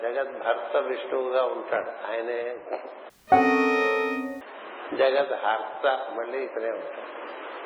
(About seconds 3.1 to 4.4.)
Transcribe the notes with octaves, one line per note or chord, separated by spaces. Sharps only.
C4 C#4 A4 A#4 C#5 D#5 F#5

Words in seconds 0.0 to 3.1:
జగత్ భర్త విష్ణువుగా ఉంటాడు. ఆయనే